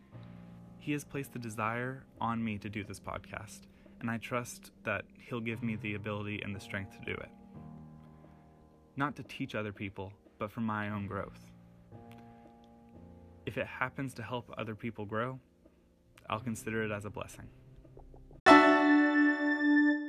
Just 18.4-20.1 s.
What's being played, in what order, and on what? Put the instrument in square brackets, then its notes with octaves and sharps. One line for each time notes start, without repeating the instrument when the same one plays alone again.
[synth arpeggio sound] D4 A6 [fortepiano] F#4 E5 A5